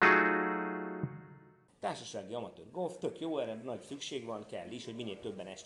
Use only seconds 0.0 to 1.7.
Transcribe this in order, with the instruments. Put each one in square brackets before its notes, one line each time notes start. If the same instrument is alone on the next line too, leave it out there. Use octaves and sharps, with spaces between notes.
[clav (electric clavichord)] F#3 A3 D#4 F4 F#4 G#4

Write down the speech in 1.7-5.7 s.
társasági amatőr golf, tök jó, erre nagy szükség van, kell is, hogy minél többen ezt